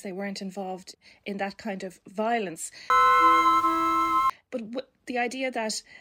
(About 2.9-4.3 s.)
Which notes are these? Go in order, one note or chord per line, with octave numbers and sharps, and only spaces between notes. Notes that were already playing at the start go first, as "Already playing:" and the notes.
Already playing: B4 C6 E6
E4
E4 C6 E6